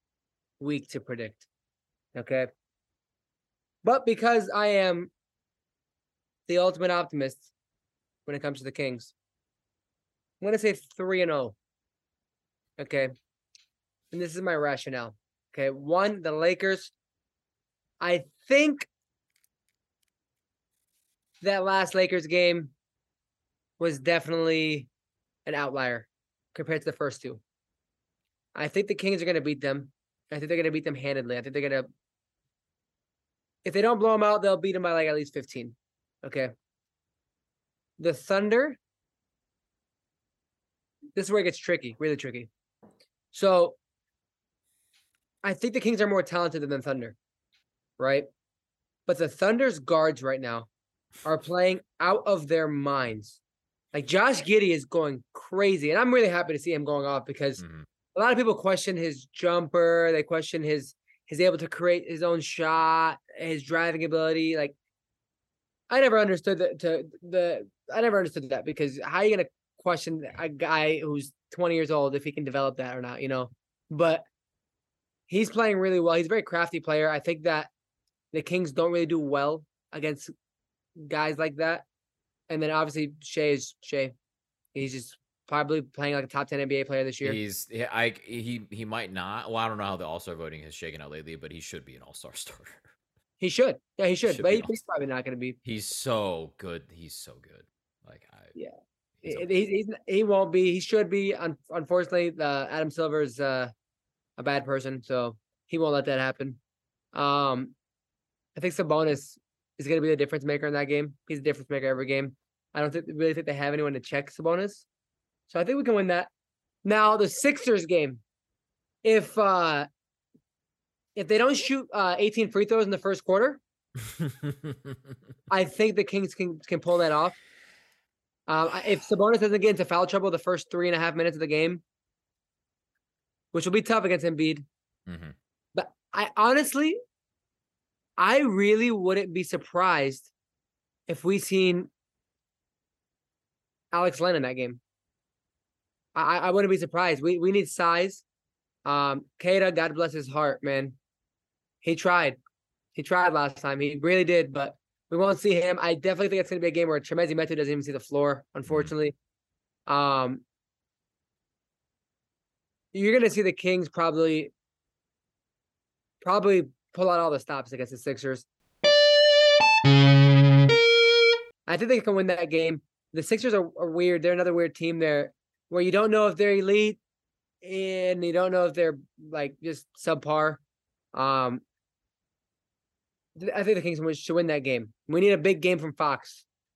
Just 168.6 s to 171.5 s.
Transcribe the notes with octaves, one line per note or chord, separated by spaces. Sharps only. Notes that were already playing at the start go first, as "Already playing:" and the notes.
D5
A5
C#3
A#4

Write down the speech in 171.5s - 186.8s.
I think they can win that game. The Sixers are, are weird. They're another weird team there where you don't know if they're elite and you don't know if they're like just subpar. Um, I think the Kings should win that game. We need a big game from Fox